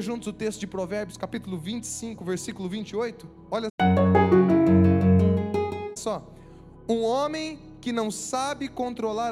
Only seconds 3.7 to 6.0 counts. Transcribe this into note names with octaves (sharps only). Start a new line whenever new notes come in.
F#2 F#5
F#2 C#5
F#3 G#4
C#3 F#4
C#3 E4
F#2
C#3
F#2
G#3
G#4
G#4
G#4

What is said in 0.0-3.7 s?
juntos o texto de Provérbios, capítulo 25, versículo 28? Olha